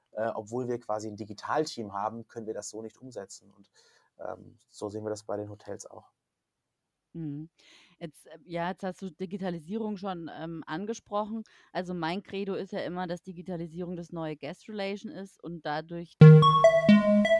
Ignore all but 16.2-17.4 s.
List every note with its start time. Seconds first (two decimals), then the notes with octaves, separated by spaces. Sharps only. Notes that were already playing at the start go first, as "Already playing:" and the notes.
16.21 D#3
16.42 C#6
16.64 E5
16.89 G#3
17.25 E5